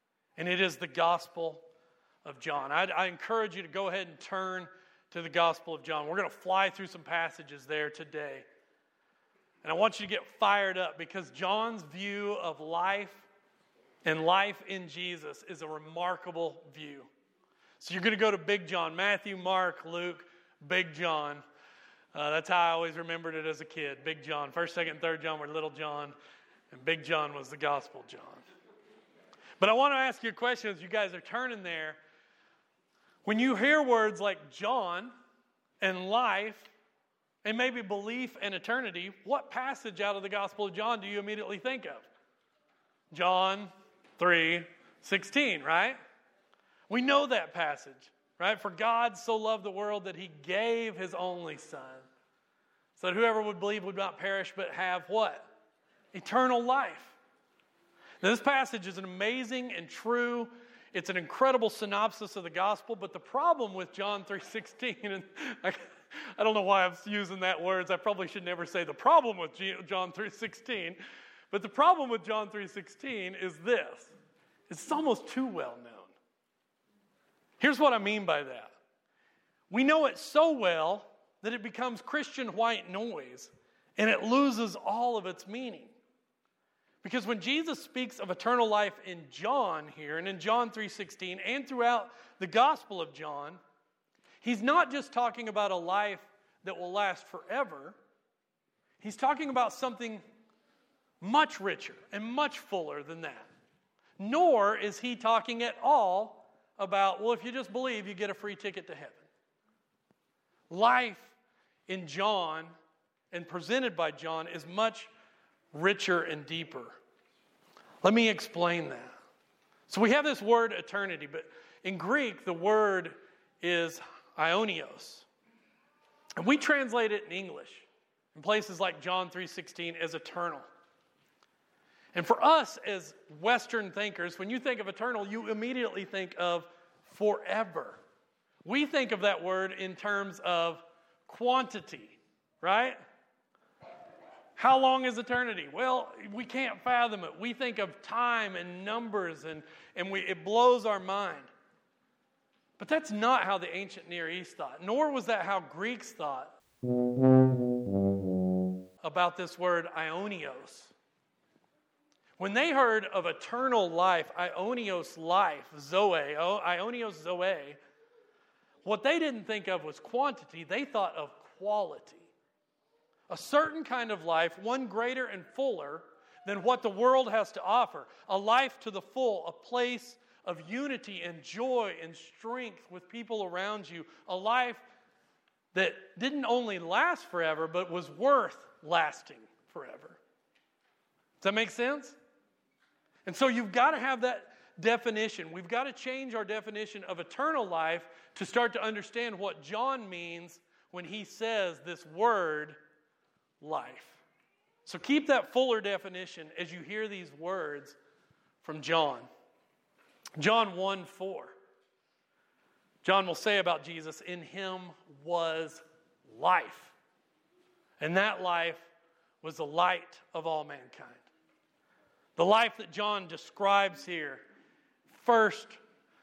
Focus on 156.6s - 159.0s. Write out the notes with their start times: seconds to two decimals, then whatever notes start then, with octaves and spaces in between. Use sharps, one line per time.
156.83 B2
157.17 C3
157.52 B2
157.86 G2
158.20 F#2